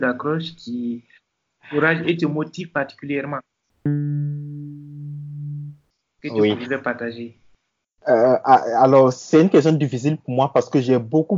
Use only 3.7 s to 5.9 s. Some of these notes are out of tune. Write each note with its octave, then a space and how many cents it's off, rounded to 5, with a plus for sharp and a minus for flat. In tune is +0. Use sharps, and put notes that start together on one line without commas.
D3 -10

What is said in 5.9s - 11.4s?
Que tu Oui. voudrais partager? Euh, ah, alors, c'est une question difficile pour moi parce que j'ai beaucoup,